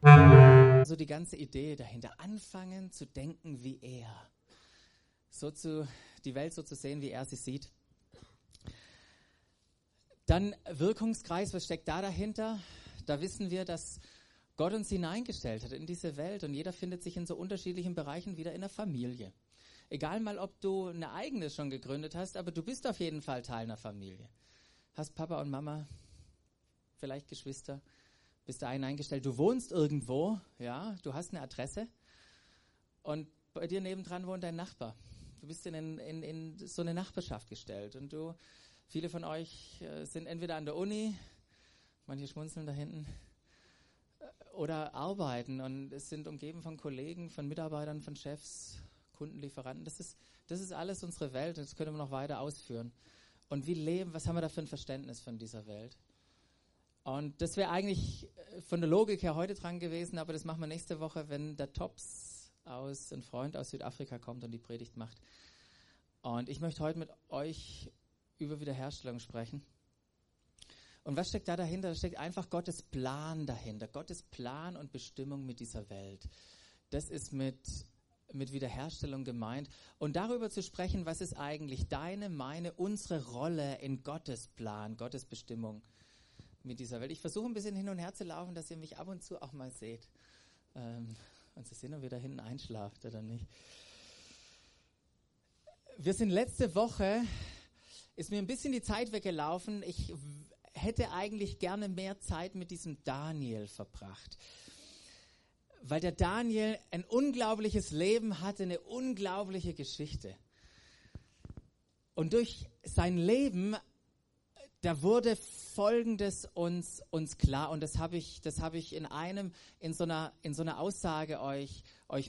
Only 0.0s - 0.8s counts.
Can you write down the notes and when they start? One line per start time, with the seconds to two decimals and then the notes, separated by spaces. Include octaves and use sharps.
0.05 D3
0.17 F#2
0.28 C3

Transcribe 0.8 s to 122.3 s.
so die ganze Idee dahinter. Anfangen zu denken wie er. So zu, die Welt so zu sehen, wie er sie sieht. Dann Wirkungskreis, was steckt da dahinter? Da wissen wir, dass Gott uns hineingestellt hat in diese Welt und jeder findet sich in so unterschiedlichen Bereichen wieder in der Familie. Egal mal, ob du eine eigene schon gegründet hast, aber du bist auf jeden Fall Teil einer Familie. Hast Papa und Mama, vielleicht Geschwister, bist da eingestellt. Du wohnst irgendwo, ja, du hast eine Adresse und bei dir nebendran wohnt dein Nachbar. Du bist in, in, in so eine Nachbarschaft gestellt und du, viele von euch äh, sind entweder an der Uni, manche schmunzeln da hinten, äh, oder arbeiten und es sind umgeben von Kollegen, von Mitarbeitern, von Chefs, Kunden, Lieferanten. Das ist, das ist alles unsere Welt. Das können wir noch weiter ausführen. Und wie leben, was haben wir da für ein Verständnis von dieser Welt? Und das wäre eigentlich äh, von der Logik her heute dran gewesen, aber das machen wir nächste Woche, wenn der Tops aus, ein Freund aus Südafrika kommt und die Predigt macht. Und ich möchte heute mit euch über Wiederherstellung sprechen. Und was steckt da dahinter? Da steckt einfach Gottes Plan dahinter. Gottes Plan und Bestimmung mit dieser Welt. Das ist mit mit Wiederherstellung gemeint und darüber zu sprechen, was ist eigentlich deine, meine, unsere Rolle in Gottes Plan, Gottes Bestimmung mit dieser Welt. Ich versuche ein bisschen hin und her zu laufen, dass ihr mich ab und zu auch mal seht. Ähm, und zu sehen, ob ihr da hinten einschlaft oder nicht. Wir sind letzte Woche, ist mir ein bisschen die Zeit weggelaufen. Ich hätte eigentlich gerne mehr Zeit mit diesem Daniel verbracht weil der Daniel ein unglaubliches Leben hatte, eine unglaubliche Geschichte. Und durch sein Leben, da wurde Folgendes uns, uns klar. Und das habe ich, das habe ich in einem, in so einer, in so einer Aussage euch, euch